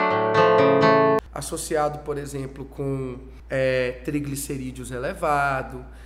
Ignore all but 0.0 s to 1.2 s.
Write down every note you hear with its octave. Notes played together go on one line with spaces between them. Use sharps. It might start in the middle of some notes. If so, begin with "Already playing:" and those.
Already playing: F#3 A3 D4 F#5
A2
F3 A3
C#3
E3 A3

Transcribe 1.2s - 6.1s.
Associado, por exemplo, com é, triglicerídeos elevado,